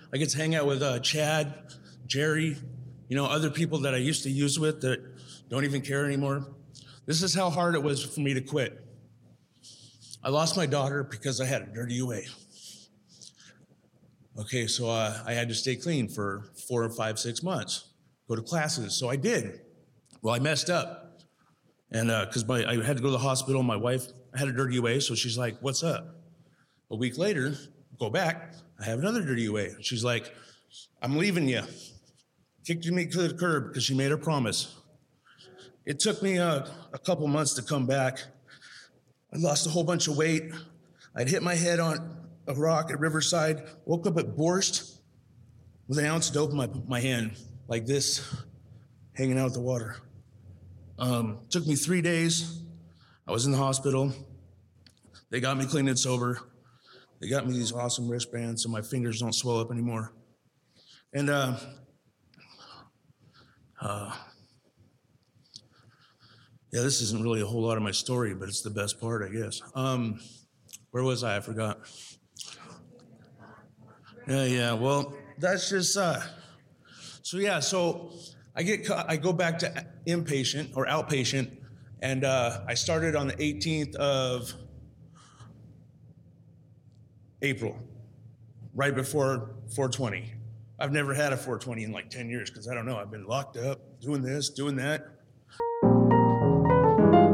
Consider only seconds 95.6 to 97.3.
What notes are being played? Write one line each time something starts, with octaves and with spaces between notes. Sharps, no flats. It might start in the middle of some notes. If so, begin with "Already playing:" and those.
Already playing: A#4 A#5
A#1 A#2 G3 C4
A#4 A#5
E1 E2 C#3
A#5
B4 B5
A4 A5
G2 E3 G#3
F4 F5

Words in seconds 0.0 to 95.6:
I get to hang out with uh, Chad, Jerry, you know, other people that I used to use with that don't even care anymore. This is how hard it was for me to quit. I lost my daughter because I had a dirty UA. Okay, so uh, I had to stay clean for four or five, six months, go to classes. So I did. Well, I messed up. And because my I had to go to the hospital, my wife I had a dirty UA, so she's like, What's up? A week later, go back, I have another dirty UA. She's like, I'm leaving you. Kicked me to the curb because she made a promise. It took me uh, a couple months to come back. I lost a whole bunch of weight. I'd hit my head on a rock at Riverside, woke up at Borscht with an ounce of dope in my, my hand, like this, hanging out the water. Um, took me three days. I was in the hospital. They got me clean and sober. They got me these awesome wristbands so my fingers don't swell up anymore. And uh, uh, yeah, this isn't really a whole lot of my story, but it's the best part, I guess. Um, where was I? I forgot. Yeah, yeah. Well, that's just uh so yeah, so I get I go back to inpatient or outpatient and uh I started on the 18th of April, right before 420. I've never had a 420 in like 10 years because I don't know. I've been locked up, doing this, doing that.